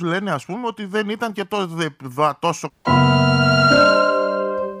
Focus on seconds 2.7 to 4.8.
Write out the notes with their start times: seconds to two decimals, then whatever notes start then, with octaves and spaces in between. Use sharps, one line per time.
2.87 F#1 B3 E5 B5 F6
3.70 G3 D4 C5 D#5